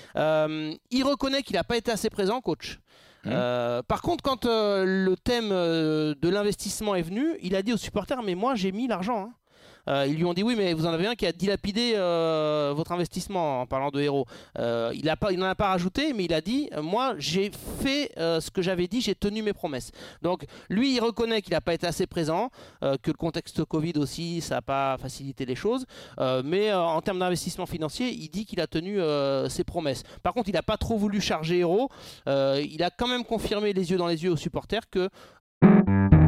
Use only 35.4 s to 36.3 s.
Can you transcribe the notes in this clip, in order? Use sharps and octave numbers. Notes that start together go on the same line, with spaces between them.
E3 F#3 G#3
G2
A1 E2 D#3